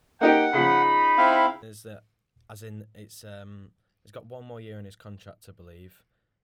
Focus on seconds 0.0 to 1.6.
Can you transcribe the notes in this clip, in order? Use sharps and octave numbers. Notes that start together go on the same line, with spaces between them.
A#3 D#4 G4 F#5 G5
C#3 F3 D#4 B5
C4 E4 F5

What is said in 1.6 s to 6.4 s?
Is that, as in, it's um, he's got one more year in his contract, I believe.